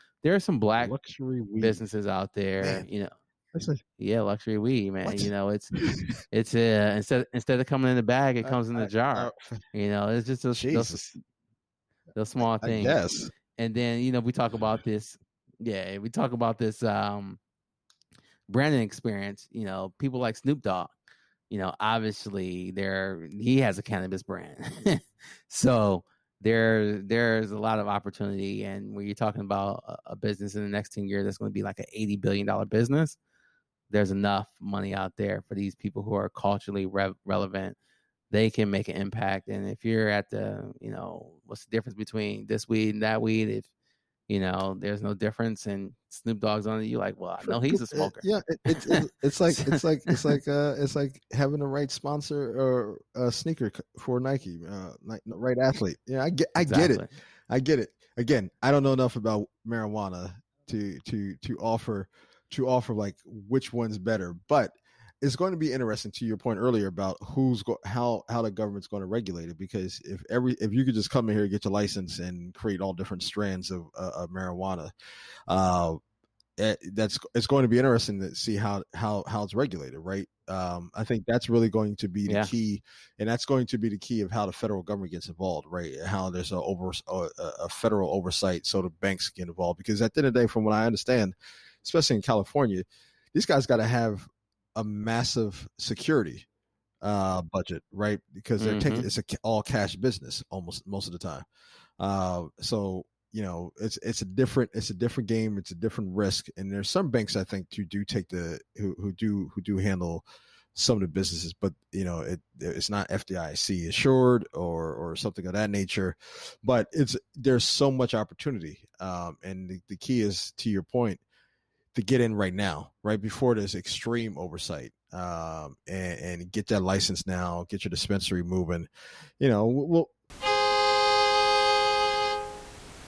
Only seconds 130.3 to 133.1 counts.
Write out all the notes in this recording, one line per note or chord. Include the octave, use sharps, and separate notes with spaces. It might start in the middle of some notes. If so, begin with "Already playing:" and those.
G#4 C5